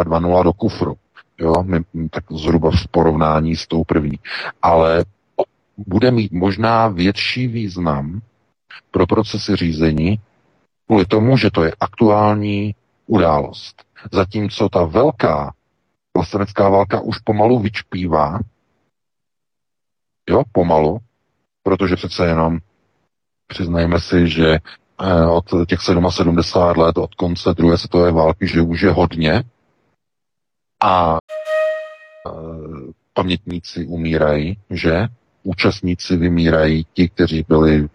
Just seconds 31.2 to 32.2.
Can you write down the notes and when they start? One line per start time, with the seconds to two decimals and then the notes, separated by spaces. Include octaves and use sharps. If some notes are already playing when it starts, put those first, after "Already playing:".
31.29 D#5
31.46 D#5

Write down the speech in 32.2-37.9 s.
eh, pamětníci umírají, že účastníci vymírají, ti, kteří byli